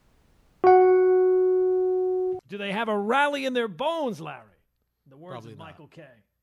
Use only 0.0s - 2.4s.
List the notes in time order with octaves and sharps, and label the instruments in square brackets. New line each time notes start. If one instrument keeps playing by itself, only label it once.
[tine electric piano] F#4 F#5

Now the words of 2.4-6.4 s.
Do they have a rally in their bones, Larry? The words Probably of not. Michael Kay.